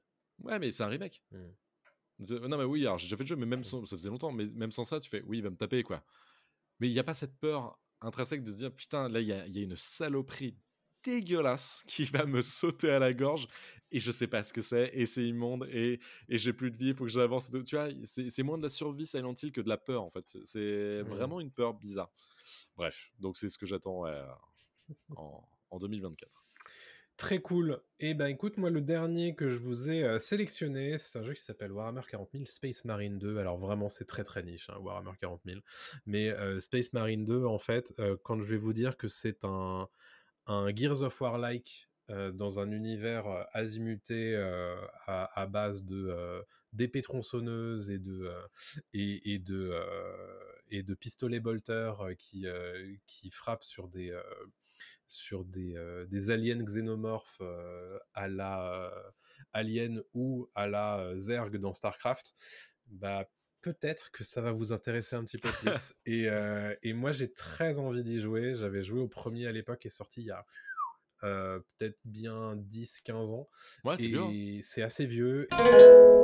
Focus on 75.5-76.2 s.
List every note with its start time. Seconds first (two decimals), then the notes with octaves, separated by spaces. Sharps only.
75.51 F4
75.58 A#3
75.65 B3
75.72 G#3
75.79 E4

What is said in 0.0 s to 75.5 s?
Ouais, mais c'est un remake. Mm. Non, mais oui, alors j'ai déjà fait le jeu, mais même Mm. sans... ça faisait longtemps, mais même sans ça, tu fais, oui, il va me taper, quoi. Mais il n'y a pas cette peur intrinsèque de se dire, putain, là, il y a, il y a une saloperie dégueulasse qui va me sauter à la gorge et je sais pas ce que c'est et c'est immonde et, et j'ai plus de vie, il faut que j'avance. Tu vois, c'est moins de la survie Silent Hill que de la peur en fait. C'est vraiment une peur bizarre. Bref, donc c'est ce que j'attends en, en 2024. Très cool. Et eh ben écoute, moi le dernier que je vous ai euh, sélectionné, c'est un jeu qui s'appelle Warhammer 40 000 Space Marine 2. Alors vraiment c'est très très niche, hein, Warhammer 40 000. Mais euh, Space Marine 2, en fait, euh, quand je vais vous dire que c'est un, un Gears of War-like dans un univers azimuté à, base de d'épées tronçonneuses et de et, de et de pistolets bolters qui frappent sur des sur des, euh, des aliens xénomorphes euh, à la euh, Alien ou à la Zerg dans StarCraft, bah peut-être que ça va vous intéresser un petit peu plus. et, et, moi, j'ai très envie d'y jouer. J'avais joué au premier à l'époque et sorti il y a peut-être bien 10-15 ans. Ouais, et hein. c'est assez vieux.